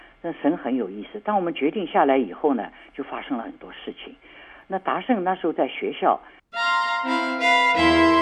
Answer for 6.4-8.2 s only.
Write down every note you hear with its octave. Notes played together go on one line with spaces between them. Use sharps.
F5 A#5 C6
C4 E4 F5
B4 F5
E2 E4 A#4 E5 C6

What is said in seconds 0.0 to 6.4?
那神很有意思，当我们决定下来以后呢，就发生了很多事情。那达胜那时候在学校，